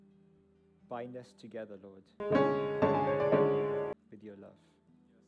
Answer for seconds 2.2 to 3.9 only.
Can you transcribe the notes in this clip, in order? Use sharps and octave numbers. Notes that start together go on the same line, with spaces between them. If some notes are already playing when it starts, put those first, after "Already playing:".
Already playing: G#3
D3 G#3 C#4
D3 G#3 C#4 A5
G#5
C#5
D5
D3 G#3 C#4 D5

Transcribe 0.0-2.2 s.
Bind us together, Lord,